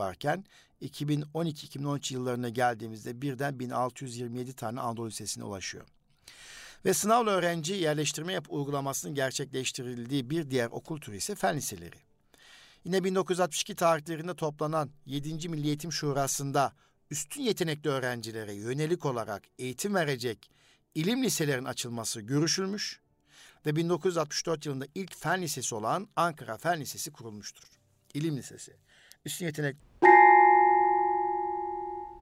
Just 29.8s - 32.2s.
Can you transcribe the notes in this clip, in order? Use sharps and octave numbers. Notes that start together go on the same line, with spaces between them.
F4 F#4 G#5 A5 A#6 C7